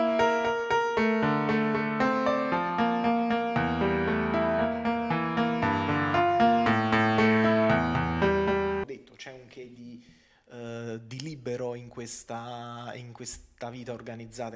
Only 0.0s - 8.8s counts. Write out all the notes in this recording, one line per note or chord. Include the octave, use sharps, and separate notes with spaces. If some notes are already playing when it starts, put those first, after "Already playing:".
Already playing: A#3 E4
A#4
A#4
A#4
A3
D3
A3
A3
C4
D5
F3
A#3
A#3
A#3
E2
G3
A3
E4
A#3
A#3
E3
A#3
G2
D3
F4
A#3
A2
A2
A3
E4
E2
E2
G3
G3